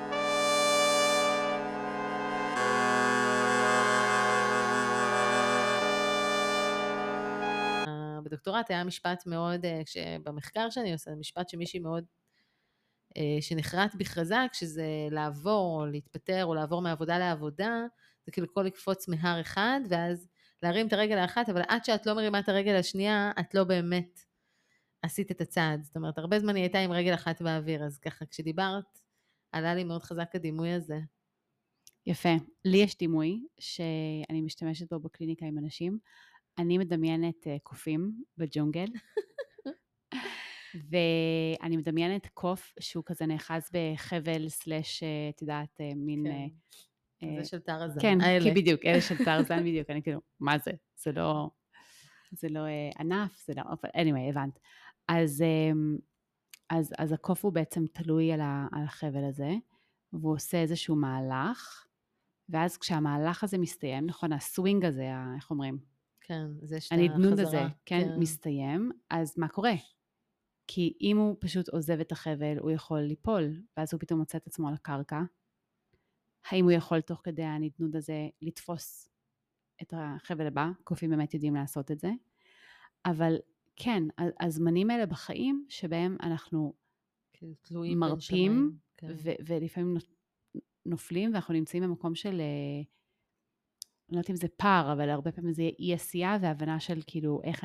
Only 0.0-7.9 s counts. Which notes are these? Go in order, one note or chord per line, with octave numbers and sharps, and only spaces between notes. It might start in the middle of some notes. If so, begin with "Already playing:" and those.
Already playing: D3 G#3 B3
D5
C5
B2 G#3 B3
C5
D5
D3 G#3 B3
G#5